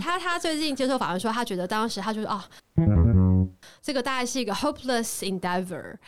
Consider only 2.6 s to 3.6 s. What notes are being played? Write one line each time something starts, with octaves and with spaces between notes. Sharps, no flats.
E3
G#2
E2
A#2
F#2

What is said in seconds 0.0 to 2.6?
他他最近接受访问说，他觉得当时他就是哦，